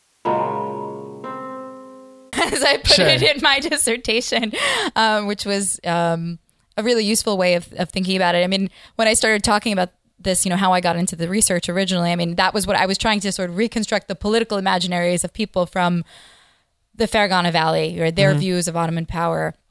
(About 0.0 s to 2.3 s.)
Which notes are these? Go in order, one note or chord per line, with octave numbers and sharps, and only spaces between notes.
A#2 C#3 F#3 G#3
C4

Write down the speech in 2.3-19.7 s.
as I put Sure. it in my dissertation, um, which was um, a really useful way of, of thinking about it. I mean, when I started talking about this, you know, how I got into the research originally, I mean, that was what I was trying to sort of reconstruct the political imaginaries of people from the Fargana Valley or their views of Ottoman power.